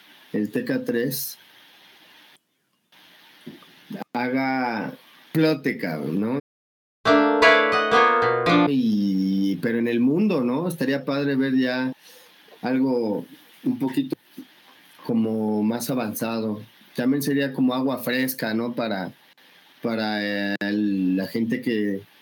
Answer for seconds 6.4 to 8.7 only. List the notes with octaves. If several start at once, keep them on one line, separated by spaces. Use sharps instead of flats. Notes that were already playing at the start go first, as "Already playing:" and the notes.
A3 A#3 D4
E4 B4 C#5 D5 F5
D#5 F#5
A#3 B3 F4 C#5
B2
F3 D4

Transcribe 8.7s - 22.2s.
Y, pero en el mundo, ¿no? Estaría padre ver ya algo un poquito como más avanzado. También sería como agua fresca, ¿no? Para, para la gente que